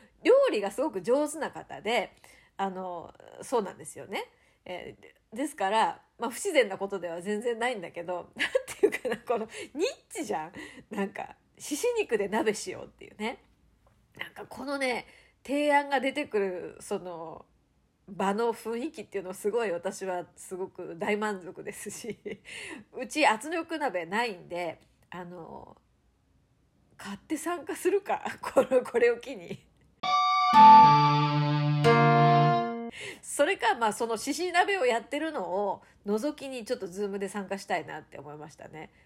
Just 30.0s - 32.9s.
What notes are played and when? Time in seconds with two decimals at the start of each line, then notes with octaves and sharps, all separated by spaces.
30.04 F#5 D6
30.54 G#3 B3 A5 D#6
30.83 D3
31.84 A#3 F4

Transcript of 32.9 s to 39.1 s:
それかまあその獅子鍋をやってるのを覗きにちょっとズームで参加したいなって思いましたね。